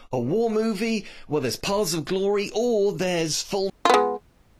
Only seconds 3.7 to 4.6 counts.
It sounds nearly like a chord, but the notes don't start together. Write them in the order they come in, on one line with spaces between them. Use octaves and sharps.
F4 B3 G#3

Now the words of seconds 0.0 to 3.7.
a war movie, well, there's Paths of Glory, or there's Full